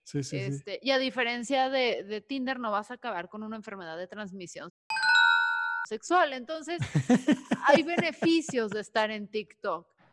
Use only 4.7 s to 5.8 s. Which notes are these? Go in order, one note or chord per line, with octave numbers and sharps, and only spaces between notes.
A5
G6
F#6
A#5
F6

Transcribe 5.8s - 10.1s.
sexual. Entonces, hay beneficios de estar en TikTok.